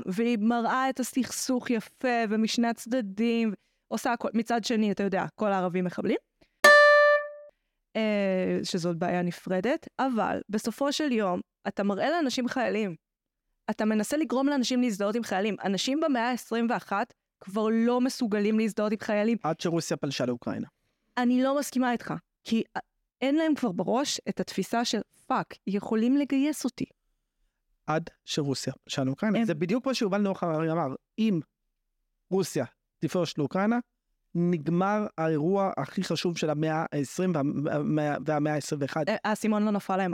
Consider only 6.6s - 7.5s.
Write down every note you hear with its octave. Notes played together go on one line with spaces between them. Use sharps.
D5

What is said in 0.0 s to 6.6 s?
והיא מראה את הסכסוך יפה ומשני הצדדים, עושה הכל. מצד שני, אתה יודע, כל הערבים מחבלים,